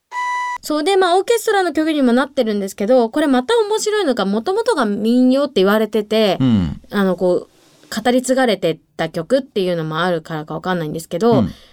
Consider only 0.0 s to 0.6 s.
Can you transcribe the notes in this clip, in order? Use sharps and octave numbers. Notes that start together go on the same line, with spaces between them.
B5